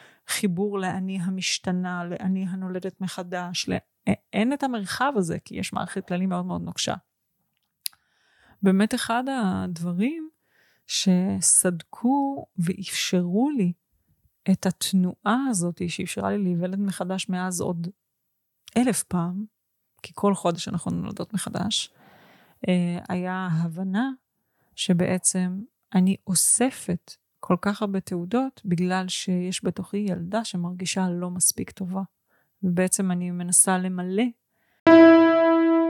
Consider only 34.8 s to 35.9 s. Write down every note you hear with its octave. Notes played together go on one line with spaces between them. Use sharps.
E4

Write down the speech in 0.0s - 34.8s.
חיבור לאני המשתנה, לאני הנולדת מחדש, לא... אין את המרחב הזה, כי יש מערכת כללים מאוד מאוד נוקשה. באמת אחד הדברים שסדקו ואפשרו לי את התנועה הזאת, שאפשרה לי להיוולד מחדש מאז עוד אלף פעם, כי כל חודש אנחנו נולדות מחדש, אה, היה הבנה שבעצם אני אוספת כל כך הרבה תעודות בגלל שיש בתוכי ילדה שמרגישה לא מספיק טובה. ובעצם אני מנסה למלא